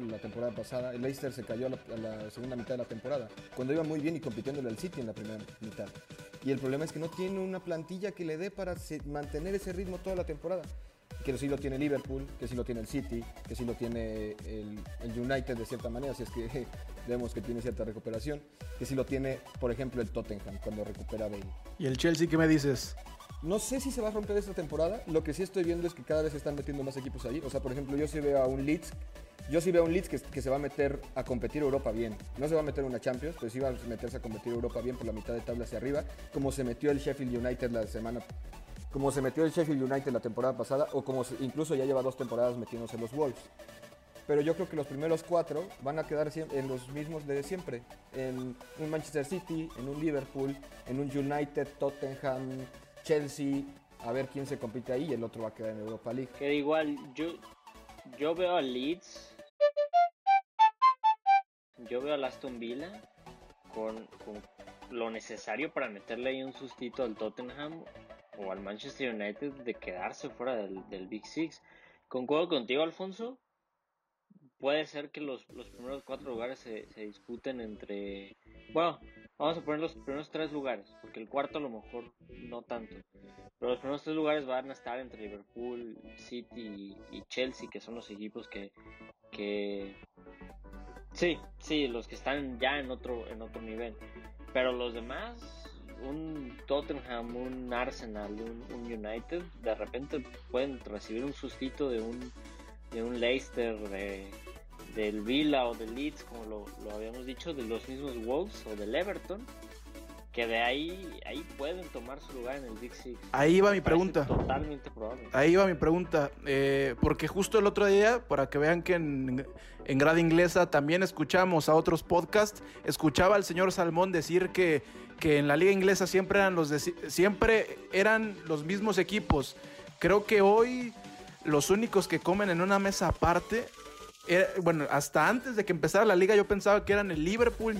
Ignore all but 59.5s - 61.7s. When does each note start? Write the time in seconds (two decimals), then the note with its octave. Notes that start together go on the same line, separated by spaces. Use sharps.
59.61 D5
59.77 D5
59.94 F5
60.27 G5
60.59 A5
60.82 C6
61.04 A5
61.27 G5